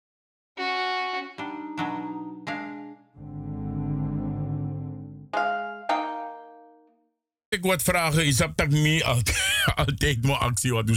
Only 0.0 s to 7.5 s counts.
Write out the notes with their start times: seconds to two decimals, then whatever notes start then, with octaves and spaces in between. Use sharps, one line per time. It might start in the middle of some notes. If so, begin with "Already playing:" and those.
0.58 C#4 F#4
1.38 G3 D4 D#4
1.77 B2 F#3 D4
2.47 G#3 D4 F5
3.16 G#1 D3 C4
5.33 G#3 F5
5.89 A#3 D#4 F5 G5